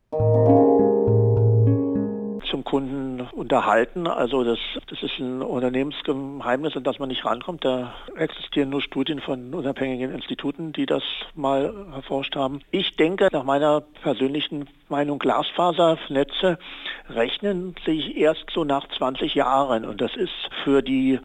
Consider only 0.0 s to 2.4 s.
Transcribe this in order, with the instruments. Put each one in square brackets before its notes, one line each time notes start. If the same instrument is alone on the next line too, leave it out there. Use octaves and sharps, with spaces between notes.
[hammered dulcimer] D#3
[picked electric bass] A2
[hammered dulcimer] C3
[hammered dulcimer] C#3 [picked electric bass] C#4
[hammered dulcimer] C3
[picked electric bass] G#3
A2
A2
C#4
G#3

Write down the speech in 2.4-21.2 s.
zum Kunden unterhalten. Also das, das ist ein Unternehmensgeheimnis, an das man nicht rankommt. Da existieren nur Studien von unabhängigen Instituten, die das mal erforscht haben. Ich denke, nach meiner persönlichen Meinung, Glasfasernetze rechnen sich erst so nach 20 Jahren. Und das ist für die